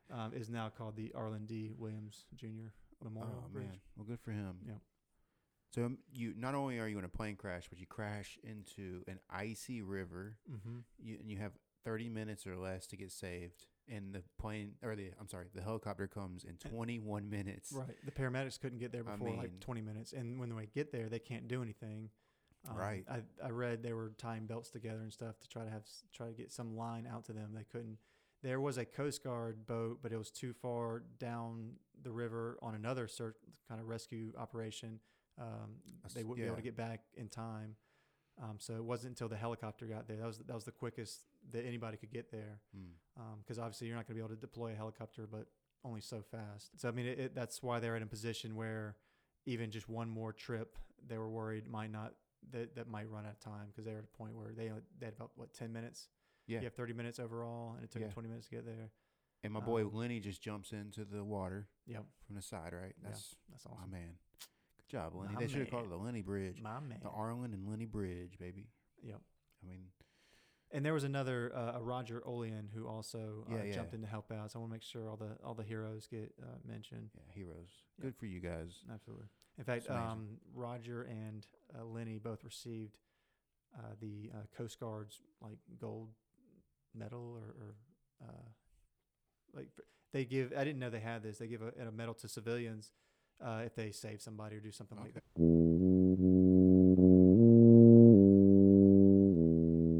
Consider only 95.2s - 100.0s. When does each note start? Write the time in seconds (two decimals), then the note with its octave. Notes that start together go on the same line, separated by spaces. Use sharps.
95.39 E2
95.79 F#2
96.18 F#2
96.97 F#2
97.37 A#2
98.15 G2
99.34 E2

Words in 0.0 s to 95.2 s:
um, is now called the Arlen D. Williams Jr. Memorial Oh Bridge. man, well, good for him. Yeah. So um, you not only are you in a plane crash, but you crash into an icy river. Mm-hmm. You and you have thirty minutes or less to get saved. And the plane, or the I'm sorry, the helicopter comes in 21 minutes. Right. The paramedics couldn't get there I before like 20 minutes, and when they get there, they can't do anything. Um, Right. I, I read they were tying belts together and stuff to try to have try to get some line out to them. They couldn't. There was a Coast Guard boat, but it was too far down the river on another search kind of rescue operation. Um, they wouldn't be able to get back in time. Um, so it wasn't until the helicopter got there. That was that was the quickest that anybody could get there Mm. because obviously you're not going to be able to deploy a helicopter, but only so fast. So I mean, it, it, that's why they're in a position where even just one more trip, they were worried might not that that might run out of time because they were at a point where they they had about what ten minutes. Yeah. you have thirty minutes overall, and it took Yeah. twenty minutes to get there. And my boy Um, Lenny just jumps into the water Yep, from the side, right? Yeah. That's that's my awesome. man. Job, Lenny. My they should have called it the Lenny Bridge. My man. The Arlen and Lenny Bridge, baby. Yep. I mean, And there was another uh, a Roger Olian who also uh, Yeah, yeah. jumped in to help out. So I want to make sure all the all the heroes get uh, mentioned. yeah, heroes. Yeah. Good for you guys. Absolutely. In fact, um, Roger and uh, Lenny both received uh, the uh, Coast Guard's like gold medal or, or uh, like they give. I didn't know they had this. They give a, a medal to civilians uh, if they save somebody or do something like Okay.